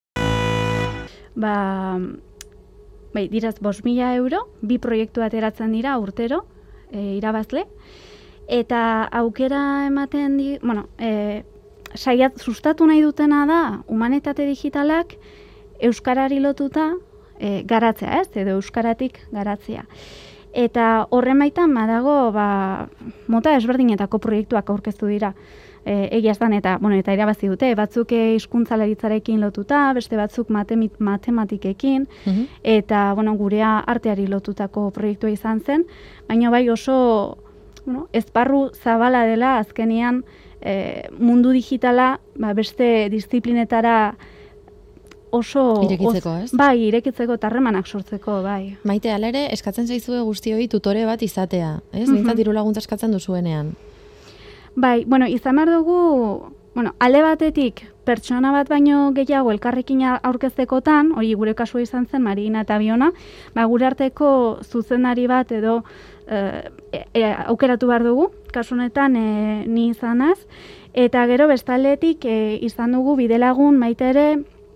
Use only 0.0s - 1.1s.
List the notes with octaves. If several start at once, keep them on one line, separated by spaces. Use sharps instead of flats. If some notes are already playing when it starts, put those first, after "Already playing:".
A1 B4